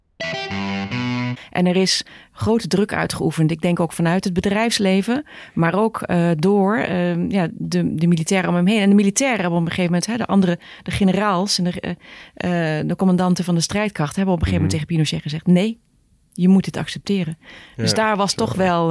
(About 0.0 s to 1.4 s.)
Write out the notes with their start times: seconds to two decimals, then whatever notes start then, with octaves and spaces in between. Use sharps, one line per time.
0.21 E2 E5
0.34 G4
0.51 G2
0.92 B2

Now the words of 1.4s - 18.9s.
En er is grote druk uitgeoefend. Ik denk ook vanuit het bedrijfsleven, maar ook eh, door ehm, ja, de, de militairen om hem heen. En de militairen hebben op een gegeven moment, hè, de andere, de generaals en de, de commandanten van de strijdkracht, hebben op een gegeven moment tegen Pinochet gezegd: nee, je moet dit accepteren. dus daar was toch wel.